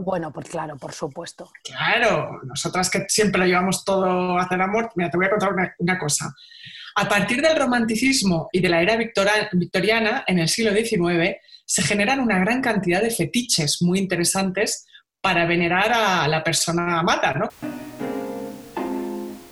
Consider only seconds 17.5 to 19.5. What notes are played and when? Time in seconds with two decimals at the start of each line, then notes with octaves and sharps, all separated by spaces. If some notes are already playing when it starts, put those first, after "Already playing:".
17.63 B2 D4 D#4
18.00 C#3 G#3 A#3 C4 D4
18.77 G#3 C4 D#4 F4 A5